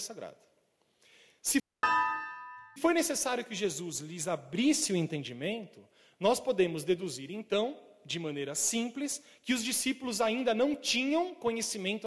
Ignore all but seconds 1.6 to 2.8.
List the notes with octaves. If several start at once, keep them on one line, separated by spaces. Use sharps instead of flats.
A5 B5 D#6 G6 A6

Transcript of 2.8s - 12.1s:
foi necessário que Jesus lhes abrisse o entendimento, nós podemos deduzir então de maneira simples, que os discípulos ainda não tinham conhecimento